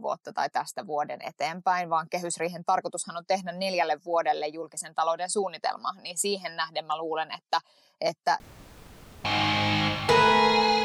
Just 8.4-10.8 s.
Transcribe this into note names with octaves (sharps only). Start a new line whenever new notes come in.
G#2 D#3
A3 G#4 A#4 B4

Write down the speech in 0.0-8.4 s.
vuotta tai tästä vuoden eteenpäin, vaan kehysriihen tarkoitushan on tehdä neljälle vuodelle julkisen talouden suunnitelma, niin siihen nähden mä luulen, että, että,